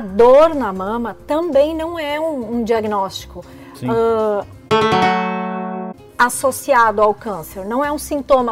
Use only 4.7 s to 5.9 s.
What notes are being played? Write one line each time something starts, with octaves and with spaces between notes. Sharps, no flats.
A3
A3
F#3
F#4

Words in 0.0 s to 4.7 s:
dor na mama também não é um, um diagnóstico uh,